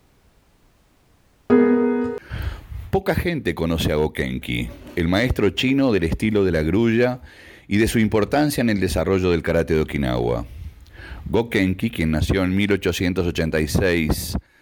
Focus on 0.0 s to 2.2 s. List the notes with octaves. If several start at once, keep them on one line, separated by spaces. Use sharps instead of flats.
B3 G#4 A#4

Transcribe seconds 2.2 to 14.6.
Poca gente conoce a Gokenki, el maestro chino del estilo de la grulla y de su importancia en el desarrollo del karate de Okinawa. Gokenki, quien nació en 1886